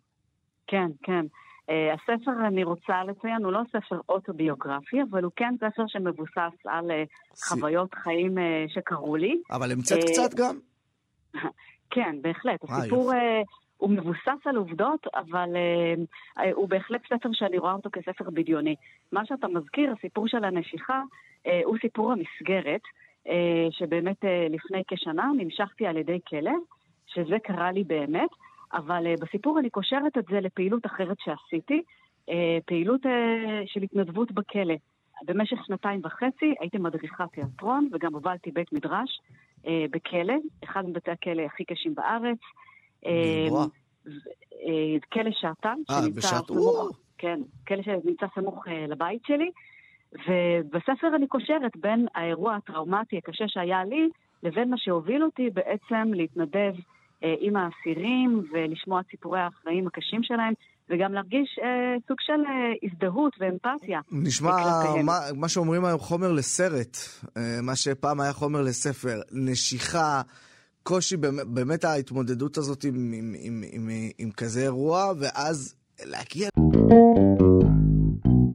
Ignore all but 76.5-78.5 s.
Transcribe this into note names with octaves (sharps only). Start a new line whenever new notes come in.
D#2
A1
A#3
G2
F#2
G#1
B1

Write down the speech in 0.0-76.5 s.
כן, כן. Uh, הספר, אני רוצה לציין, הוא לא ספר אוטוביוגרפי, אבל הוא כן ספר שמבוסס על uh, חוויות חיים uh, שקרו לי. אבל המצאת קצת גם? כן, בהחלט. הסיפור הוא מבוסס על עובדות, אבל uh, הוא בהחלט ספר שאני רואה אותו כספר בדיוני. מה שאתה מזכיר, הסיפור של הנשיכה, uh, הוא סיפור המסגרת, uh, שבאמת uh, לפני כשנה נמשכתי על ידי כלב. שזה קרה לי באמת, אבל uh, בסיפור אני קושרת את זה לפעילות אחרת שעשיתי, uh, פעילות uh, של התנדבות בכלא. במשך שנתיים וחצי הייתי מדריכת תיאטרון וגם הובלתי בית מדרש בכלא, אחד מבתי הכלא הכי קשים בארץ. גלבוע? כלא שעתן, שנמצא סמוך, כן, כלא שנמצא סמוך לבית שלי. ובספר אני קושרת בין האירוע הטראומטי הקשה שהיה לי לבין מה שהוביל אותי בעצם להתנדב אה, עם האסירים ולשמוע את סיפורי החיים הקשים שלהם. וגם להרגיש אה, סוג של אה, הזדהות ואמפתיה. נשמע מה, מה שאומרים היום חומר לסרט, אה, מה שפעם היה חומר לספר, נשיכה, קושי, באמת ההתמודדות הזאת עם, עם, עם, עם, עם כזה אירוע, ואז להגיע